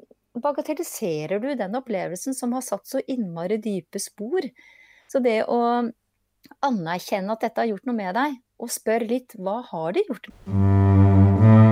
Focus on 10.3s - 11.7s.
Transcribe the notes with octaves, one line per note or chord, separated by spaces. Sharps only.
G2
A2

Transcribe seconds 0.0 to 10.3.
bagatelliserer du den opplevelsen som har satt så innmari dype spor. Så det å anerkjenne at dette har gjort noe med deg, og spør litt hva har det gjort